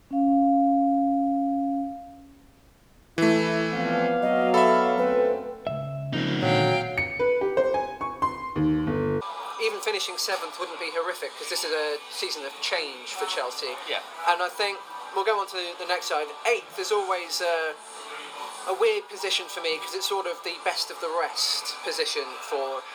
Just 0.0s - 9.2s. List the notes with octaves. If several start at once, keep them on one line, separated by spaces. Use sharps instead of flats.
C#4 F5
E3 A3 E4
F3 B3 C4 D5 F5
F#3 D#5
A4 E5 B5
F#2 A3 C4 B4
C#2 F#2 E5
C#3 F3 A#3 C4 D#4
A#2 D3 D#3 F#3 F5 G5
C#7
B4
G4
C5
G#5
C#6
C6
D#2
G1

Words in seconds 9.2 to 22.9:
even finishing seventh wouldn't be horrific because this is a season of change for Chelsea. Yeah. And I think we'll go on to the next side. Eighth is always. Uh, a weird position for me because it's sort of the best of the rest position for